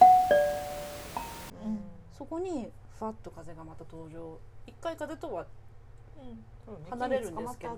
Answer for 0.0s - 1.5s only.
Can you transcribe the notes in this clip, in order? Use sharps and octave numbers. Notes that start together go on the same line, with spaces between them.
F#5
D5
A#5